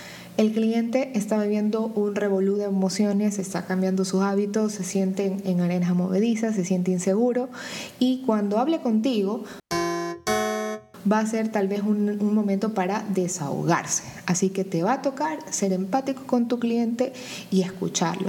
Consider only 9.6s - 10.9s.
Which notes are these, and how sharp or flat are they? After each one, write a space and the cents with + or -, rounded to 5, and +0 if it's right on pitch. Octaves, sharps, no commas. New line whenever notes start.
F3 -35 G4 +0
A3 -40 F#4 +5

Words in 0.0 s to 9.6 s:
El cliente está viviendo un revolú de emociones, está cambiando sus hábitos, se siente en arenas movedizas, se siente inseguro y cuando hable contigo